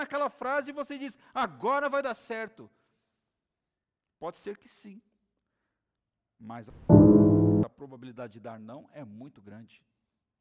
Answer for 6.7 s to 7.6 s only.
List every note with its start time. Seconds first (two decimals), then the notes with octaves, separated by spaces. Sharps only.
6.89 E3 D4
6.92 G#2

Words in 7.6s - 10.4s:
a probabilidade de dar não é muito grande.